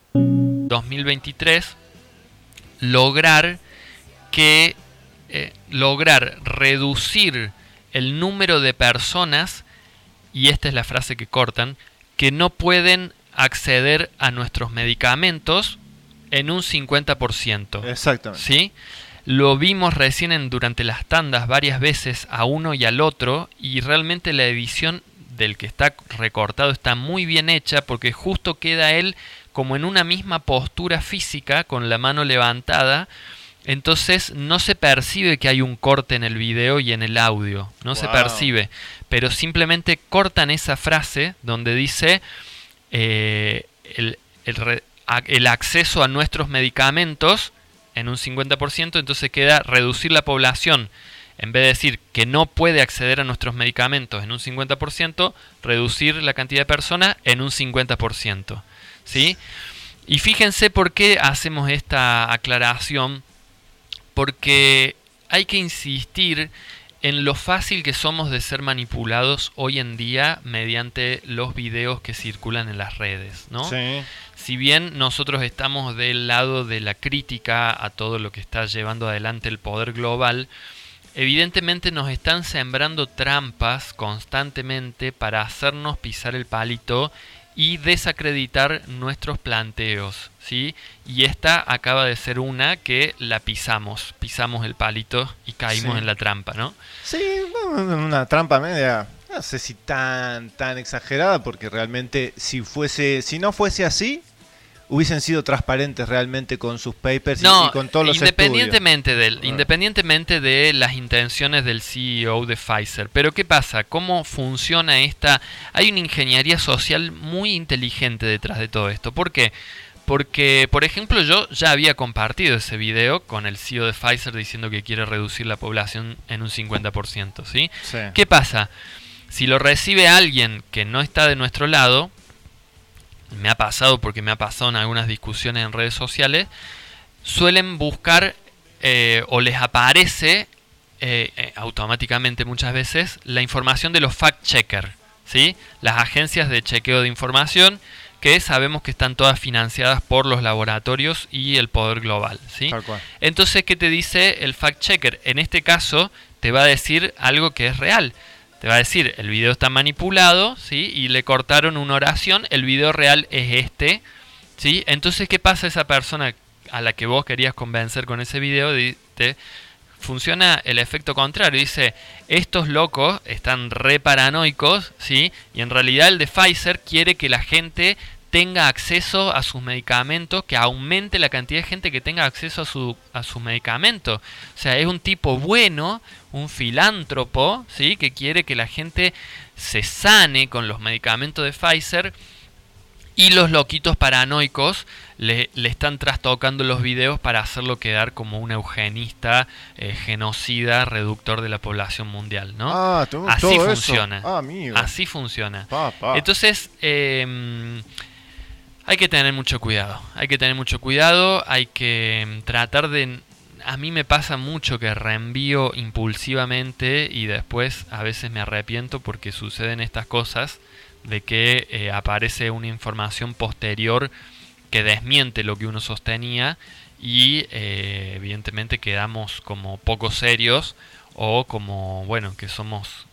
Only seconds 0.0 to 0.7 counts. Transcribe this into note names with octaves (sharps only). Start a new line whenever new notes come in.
B2 F#3 C#4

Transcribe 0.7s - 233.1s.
2023 lograr que eh, lograr reducir el número de personas y esta es la frase que cortan que no pueden acceder a nuestros medicamentos en un 50%. Exactamente. ¿Sí? Lo vimos recién en, durante las tandas varias veces a uno y al otro y realmente la edición del que está recortado está muy bien hecha porque justo queda él como en una misma postura física con la mano levantada. Entonces no se percibe que hay un corte en el video y en el audio, no se percibe, pero simplemente cortan esa frase donde dice eh, el, el re- a- el acceso a nuestros medicamentos en un 50%, entonces queda reducir la población. En vez de decir que no puede acceder a nuestros medicamentos en un 50%, reducir la cantidad de personas en un 50%. ¿sí? Y fíjense por qué hacemos esta aclaración. Porque hay que insistir en lo fácil que somos de ser manipulados hoy en día mediante los videos que circulan en las redes, ¿no? Sí. Si bien nosotros estamos del lado de la crítica a todo lo que está llevando adelante el poder global, evidentemente nos están sembrando trampas constantemente para hacernos pisar el palito y desacreditar nuestros planteos, ¿sí? Y esta acaba de ser una que la pisamos, pisamos el palito y caímos Sí. en la trampa, ¿no? Sí, una trampa media, no sé si tan tan exagerada, porque realmente si fuese, si no fuese así, hubiesen sido transparentes realmente con sus papers y- y, con todos los estudios. independientemente del, independientemente de las intenciones del CEO de Pfizer. Pero ¿qué pasa? ¿Cómo funciona esta? Hay una ingeniería social muy inteligente detrás de todo esto. ¿Por qué? Porque, por ejemplo, yo ya había compartido ese video con el CEO de Pfizer diciendo que quiere reducir la población en un 50%, ¿sí? Sí. ¿Qué pasa? Si lo recibe alguien que no está de nuestro lado, me ha pasado porque me ha pasado en algunas discusiones en redes sociales, suelen buscar eh, o les aparece eh, eh, automáticamente muchas veces la información de los fact-checker, ¿sí? las agencias de chequeo de información que sabemos que están todas financiadas por los laboratorios y el poder global. ¿sí? Tal cual. Entonces, ¿qué te dice el fact-checker? En este caso, te va a decir algo que es real. Te va a decir, el video está manipulado, ¿sí? Y le cortaron una oración, el video real es este, ¿sí? Entonces, ¿qué pasa a esa persona a la que vos querías convencer con ese video? Te- funciona el efecto contrario. Dice, estos locos están re paranoicos, ¿sí? Y en realidad el de Pfizer quiere que la gente tenga acceso a sus medicamentos, que aumente la cantidad de gente que tenga acceso a, su, a sus medicamentos. O sea, es un tipo bueno, un filántropo, ¿sí? que quiere que la gente se sane con los medicamentos de Pfizer. Y los loquitos paranoicos le, le están trastocando los videos para hacerlo quedar como un eugenista, eh, genocida, reductor de la población mundial, ¿no? Ah, todo- Así todo eso. funciona. Ah. Así funciona. Entonces, eh, hay que tener mucho cuidado. Hay que tener mucho cuidado. Hay que mm, tratar de. A mí me pasa mucho que reenvío impulsivamente y después a veces me arrepiento porque suceden estas cosas de que eh, aparece una información posterior que desmiente lo que uno sostenía y eh, evidentemente quedamos como poco serios o como, bueno, que somos